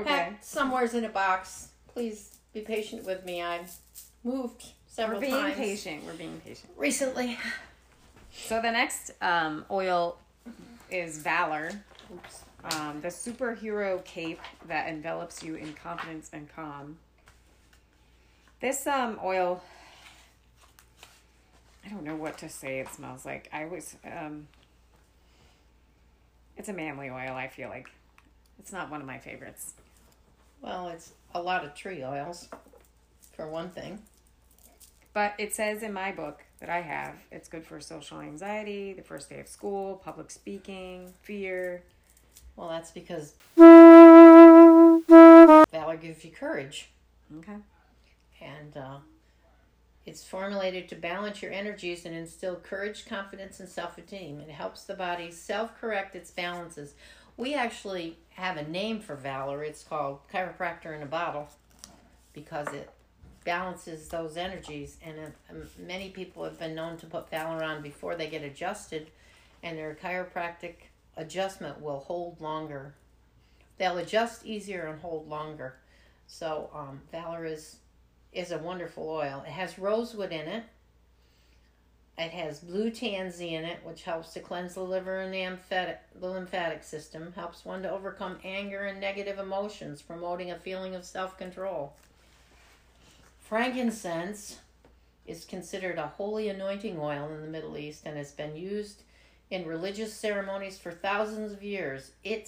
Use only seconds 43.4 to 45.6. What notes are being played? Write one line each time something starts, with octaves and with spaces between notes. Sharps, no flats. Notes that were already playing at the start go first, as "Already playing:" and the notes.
E4
E4
D#4